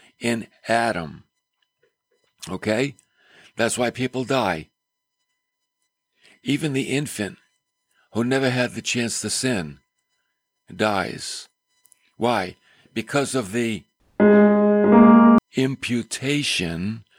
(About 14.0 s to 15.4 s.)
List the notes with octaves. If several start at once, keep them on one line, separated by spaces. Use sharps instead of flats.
G#3
G#3
A#3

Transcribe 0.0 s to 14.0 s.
In Adam. Okay? That's why people die. Even the infant who never had the chance to sin dies. Why? Because of the